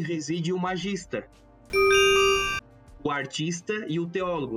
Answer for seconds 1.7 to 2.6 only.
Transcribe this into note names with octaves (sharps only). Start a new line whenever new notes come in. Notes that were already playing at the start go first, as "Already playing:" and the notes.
G4 D#6 D7
G6 D#7 F7
D6 F7